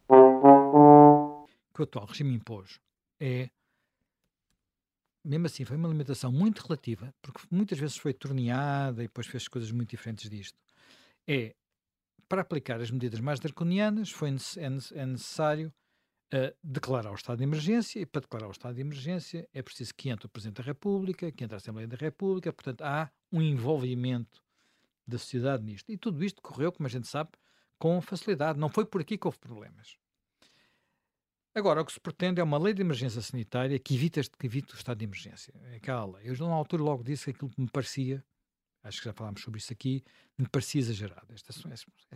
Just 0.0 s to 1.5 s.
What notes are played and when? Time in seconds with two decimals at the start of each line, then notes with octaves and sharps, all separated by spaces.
0.11 C3
0.43 C#3
0.74 D3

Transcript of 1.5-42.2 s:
que o atual regime impôs é mesmo assim, foi uma limitação muito relativa, porque muitas vezes foi torneada e depois fez coisas muito diferentes disto. É, para aplicar as medidas mais draconianas, foi, é, é necessário uh, declarar o estado de emergência, e para declarar o estado de emergência é preciso que entre o Presidente da República, que entre a Assembleia da República, portanto, há um envolvimento da sociedade nisto. E tudo isto correu, como a gente sabe, com facilidade. Não foi por aqui que houve problemas. Agora, o que se pretende é uma lei de emergência sanitária que evita, que evita o estado de emergência. É aquela lei. Eu, na altura, logo disse que aquilo que me parecia, acho que já falámos sobre isso aqui, me parecia exagerado. Esta,